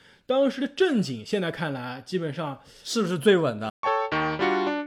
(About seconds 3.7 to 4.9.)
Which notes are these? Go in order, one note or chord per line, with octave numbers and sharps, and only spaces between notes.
A4 C#5 G5 A5 C#6
D#2 D#3 G5 C#6
G3 D4 F4 F#4 C#7
D4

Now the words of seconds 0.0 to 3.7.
当时的正经现在看来，基本上是不是最稳的？